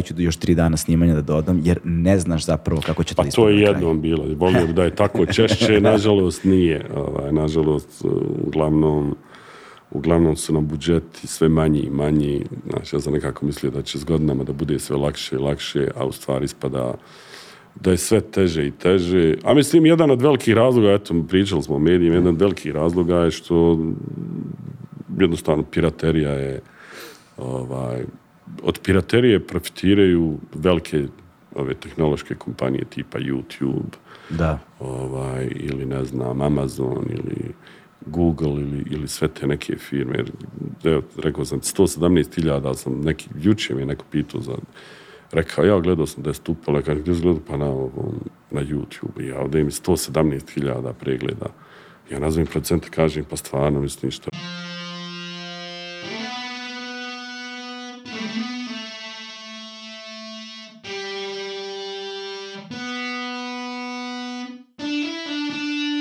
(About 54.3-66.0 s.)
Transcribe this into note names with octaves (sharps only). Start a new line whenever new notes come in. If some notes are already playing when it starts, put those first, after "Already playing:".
F3
G3
A3
B3
B3
A3
G3
A3
B3
A3
G3
B3
D4
E4
D4
D4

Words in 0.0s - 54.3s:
ću još tri dana snimanja da dodam, jer ne znaš zapravo kako će Pa to to je na jednom bilo. Volio da je tako češće, nažalost nije. Ovaj, nažalost, uglavnom, uglavnom su nam budžeti sve manji i manji. Znaš, ja sam nekako mislio da će s godinama da bude sve lakše i lakše, a u stvari ispada da je sve teže i teže. A mislim, jedan od velikih razloga, eto, pričali smo o medijima, jedan od velikih razloga je što jednostavno piraterija je ovaj, od piraterije profitiraju velike ove tehnološke kompanije tipa YouTube Da. ovaj, ili ne znam Amazon ili Google ili, ili sve te neke firme. Jer, rekao sam, 117.000 sam neki, jučer mi neko pitao za rekao, ja gledao sam da je stupala, kaže, gdje gledao? Pa na, ovom, na YouTube. Ja ovdje im 117.000 pregleda. Ja nazovem procente, kažem, pa stvarno, mislim, što